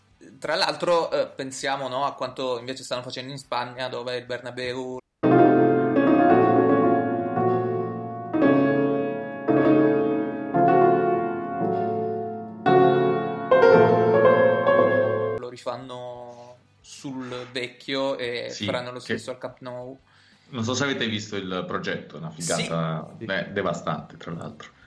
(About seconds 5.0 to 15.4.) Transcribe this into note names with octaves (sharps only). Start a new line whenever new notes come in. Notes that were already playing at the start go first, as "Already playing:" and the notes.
C3 F#3 A3 D#4
F4
D#4
C#4
D#4
F4
A#2 F3 A3 F#4
F#4
C#4
C#4
F4
A#2 F3 A3 F#4
D#4
C#3 A3 C#4
C#3 A3 D#4
C#4
D#4
C#3 F3 A3 F4
F#4
F4
A2 F#3 A3
C#3 F3 A3 F#4
C5
A#4
A#2 F3 A3 A4
C#5
C5
C#5
A2 F#3 A3 C5